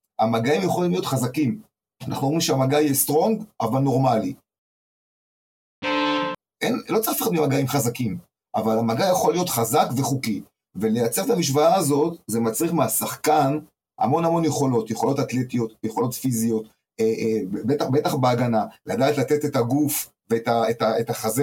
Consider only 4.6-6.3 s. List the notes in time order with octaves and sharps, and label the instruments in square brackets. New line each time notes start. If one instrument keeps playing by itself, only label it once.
[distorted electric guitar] D3 [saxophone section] D#4 A4 C5